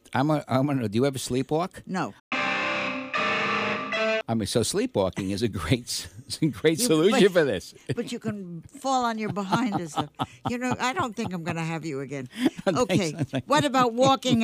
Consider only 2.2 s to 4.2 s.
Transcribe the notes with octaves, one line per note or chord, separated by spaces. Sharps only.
C4 D4 C5 D5
G#3 C4 A4 A#4 D5 D#5
A4 E5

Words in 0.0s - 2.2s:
I'm. A, I'm gonna, do you ever sleepwalk? No.